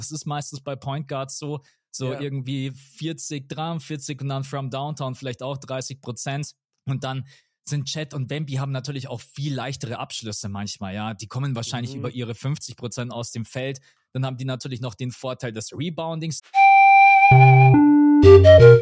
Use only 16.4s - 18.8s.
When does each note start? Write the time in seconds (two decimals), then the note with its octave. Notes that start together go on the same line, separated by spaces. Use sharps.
16.55 G5
17.31 C3
17.74 D4
18.23 F#2 G4
18.44 D#5
18.59 B2 A#4